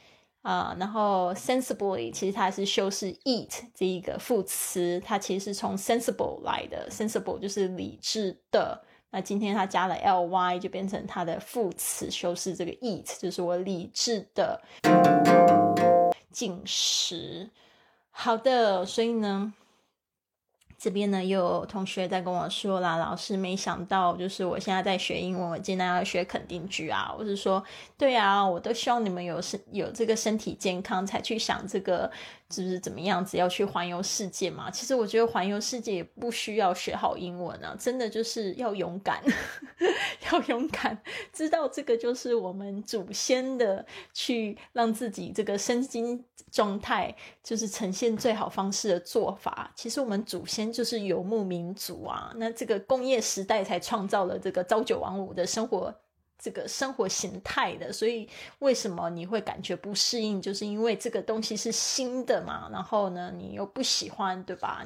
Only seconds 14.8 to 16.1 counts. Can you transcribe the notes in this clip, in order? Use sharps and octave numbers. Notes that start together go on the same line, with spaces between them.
D#3 F3 F#3 A3 C4
D3
F3 G3 G#3 A#3 G4 G#4
G#2
F3 A#3